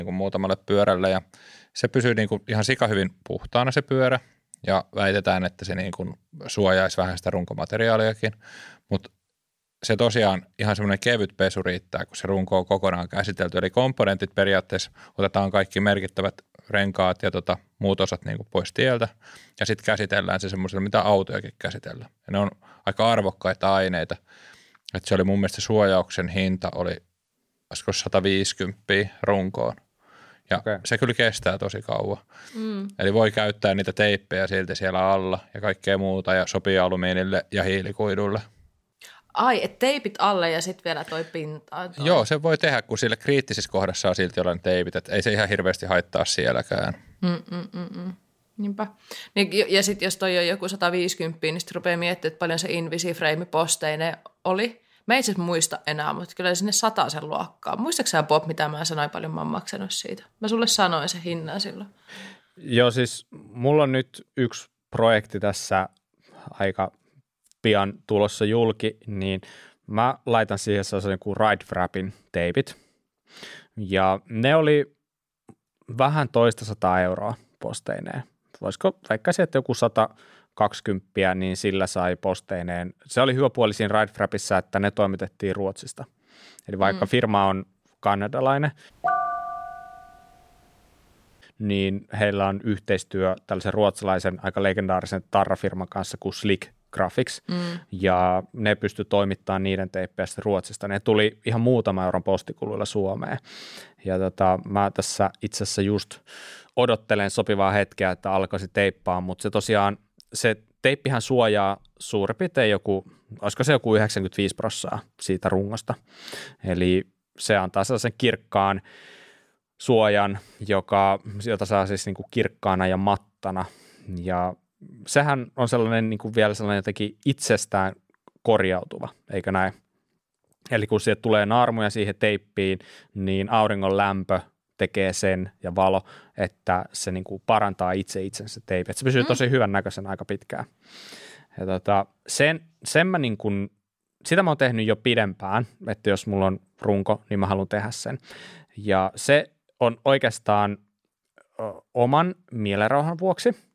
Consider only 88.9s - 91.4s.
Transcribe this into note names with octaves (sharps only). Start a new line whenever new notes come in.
F5 F#5 D6 F#6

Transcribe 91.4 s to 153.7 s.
niin heillä on yhteistyö tällaisen ruotsalaisen aika legendaarisen tarrafirman kanssa kuin Slick Graphics, mm. ja ne pysty toimittamaan niiden teippejä Ruotsista. Ne tuli ihan muutama euron postikuluilla Suomeen. Ja tota, mä tässä itse asiassa just odottelen sopivaa hetkeä, että alkaisi teippaa, mutta se tosiaan, se teippihän suojaa suurin piirtein joku, olisiko se joku 95 prossaa siitä rungosta. Eli se antaa sellaisen kirkkaan suojan, joka, jota saa siis niin kuin kirkkaana ja mattana. Ja sehän on sellainen niin kuin vielä sellainen jotenkin itsestään korjautuva, eikö näin? Eli kun sieltä tulee naarmuja siihen teippiin, niin auringon lämpö tekee sen ja valo, että se niin kuin parantaa itse itsensä teipi. Että se pysyy mm. tosi hyvän näköisen aika pitkään. Ja tota, sen, sen mä niin kuin, sitä mä oon tehnyt jo pidempään, että jos mulla on runko, niin mä haluan tehdä sen. Ja se on oikeastaan oman mielenrauhan vuoksi,